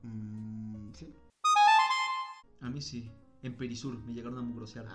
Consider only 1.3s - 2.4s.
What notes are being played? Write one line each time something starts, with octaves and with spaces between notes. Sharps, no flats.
D#6
G#5
A5
C6
C6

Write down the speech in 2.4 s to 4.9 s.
a mí sí, en Perisur me llegaron a mugrosear.